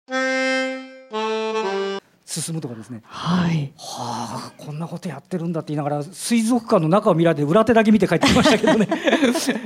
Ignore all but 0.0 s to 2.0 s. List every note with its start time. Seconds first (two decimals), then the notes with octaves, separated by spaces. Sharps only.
0.11 C4
1.13 A3
1.53 A3
1.63 G3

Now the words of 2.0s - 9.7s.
進むとかですね。はい。はあ、こんなことやってるんだって言いながら、水族館の中を見られて、裏手だけ見て帰ってきましたけどね。